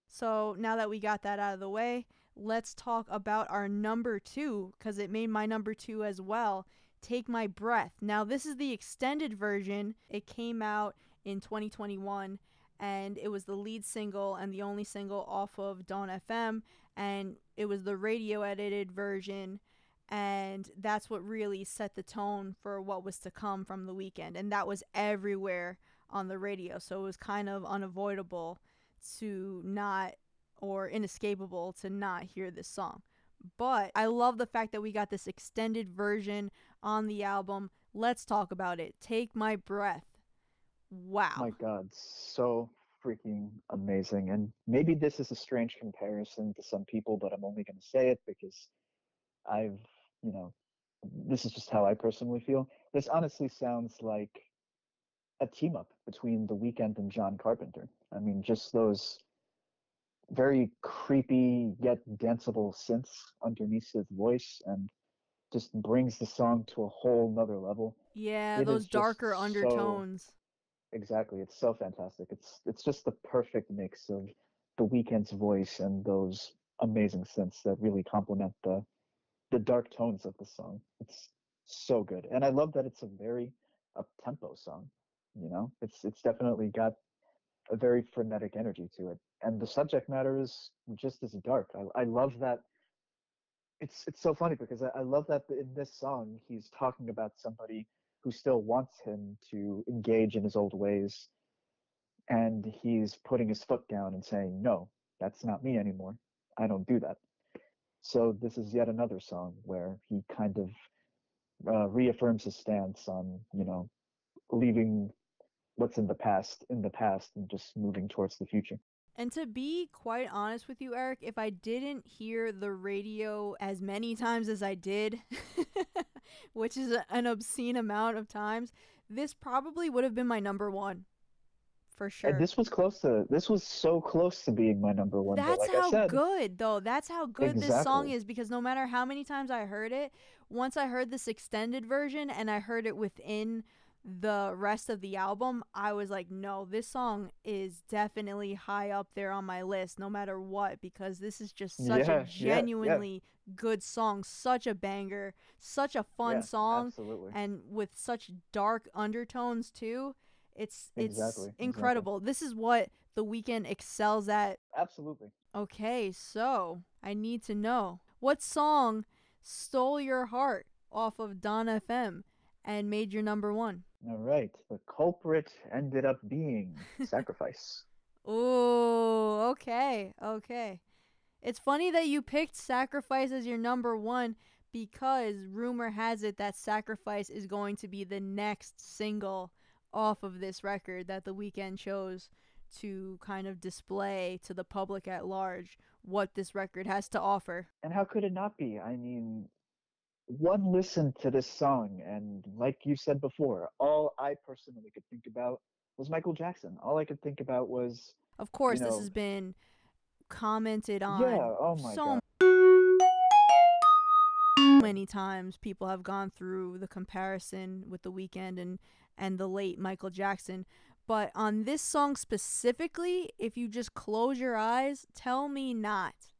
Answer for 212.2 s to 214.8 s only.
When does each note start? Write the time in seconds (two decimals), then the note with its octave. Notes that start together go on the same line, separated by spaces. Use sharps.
212.41 F#4
213.00 F#5
213.31 G#5
213.49 F5
213.82 D#6
214.57 C#4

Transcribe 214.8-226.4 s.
many times. People have gone through the comparison with the Weeknd and and the late Michael Jackson. But on this song specifically, if you just close your eyes, tell me not.